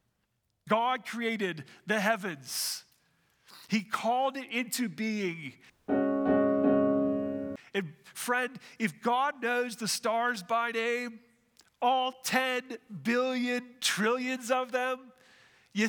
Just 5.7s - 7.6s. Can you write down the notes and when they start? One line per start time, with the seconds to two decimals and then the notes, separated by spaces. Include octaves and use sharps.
5.88 G#3 C#4 F#4
6.25 G#3 C#4 F#4
6.64 G#3 C#4 F#4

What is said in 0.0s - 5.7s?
God created the heavens. He called it into being.